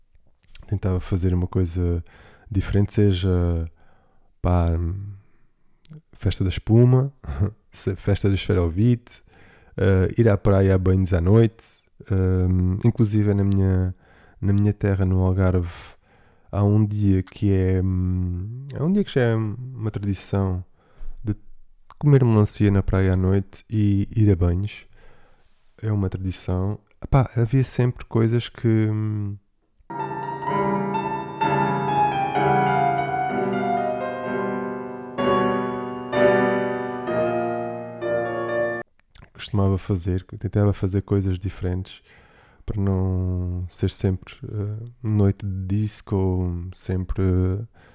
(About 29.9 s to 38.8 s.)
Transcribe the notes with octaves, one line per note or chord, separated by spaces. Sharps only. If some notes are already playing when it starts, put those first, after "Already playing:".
Already playing: C#3 E3 G3 A#5
A5
A#5
A#5
C#3 E3 G3 B5
A5
C#3 E3 G3 A5
G#5
G5
C#3 E3 G3 F#5
F5
F#5
B2 G3 B3 F#5
F5
D#5
C5
B2 G3 B3 C5
B2 G3 B3 C#5
B2 G3 B3 D5
A#2 F3 A#3 D#5
A#2 F3 A#3 D5
C#5
D5